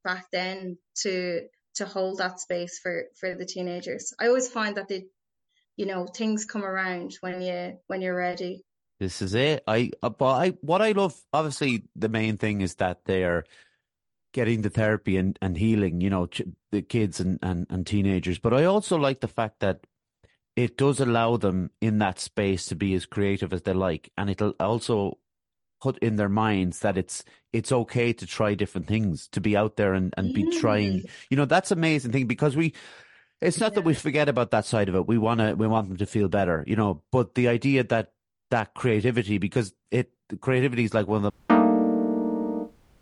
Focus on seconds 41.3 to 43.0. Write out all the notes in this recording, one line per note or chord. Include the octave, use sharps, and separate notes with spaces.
G3 A3 A#3 D4 D#4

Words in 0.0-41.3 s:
back then to to hold that space for for the teenagers. I always find that they you know things come around when you when you're ready. This is it. I uh, but I what I love obviously the main thing is that they're getting the therapy and, and healing, you know, the kids and, and, and teenagers. But I also like the fact that it does allow them in that space to be as creative as they like. And it'll also put in their minds that it's it's okay to try different things, to be out there and, and be mm. trying. You know, that's amazing thing because we it's not yeah. that we forget about that side of it. We wanna we want them to feel better, you know, but the idea that that creativity because it creativity is like one of the